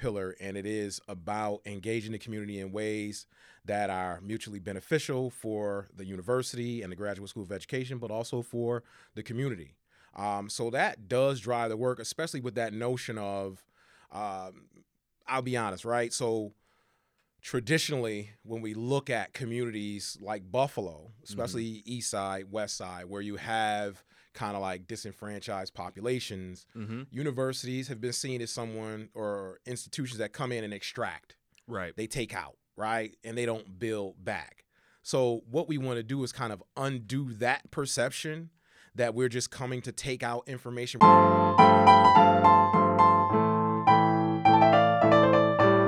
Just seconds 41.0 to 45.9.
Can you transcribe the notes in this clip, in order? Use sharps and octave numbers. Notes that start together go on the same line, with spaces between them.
G2 F3 A3 A5 C6
G2 F3 A3 G5 B5
G5 B5
B5
G2 F3 A3 F5 A5
A5 C6
G2 F3 A3 C6
A5 C6
A2 E3 A3
A2 E3 A3 G5 B5
A2 E3 A3 G5
A5
E5 G5
D5 F5
A2 E3 A3 E5
D5
C5
D5
A2 G3 D5